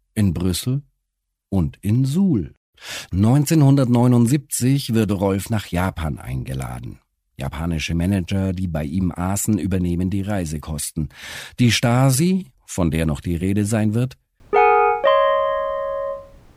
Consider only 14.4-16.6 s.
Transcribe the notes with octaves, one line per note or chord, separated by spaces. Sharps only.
G#4 A#4 F#5 G#5
C#5 D#5 C6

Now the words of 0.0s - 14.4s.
in Brüssel und in Suhl. 1979 wird Rolf nach Japan eingeladen. Japanische Manager, die bei ihm aßen, übernehmen die Reisekosten. Die Stasi, von der noch die Rede sein wird,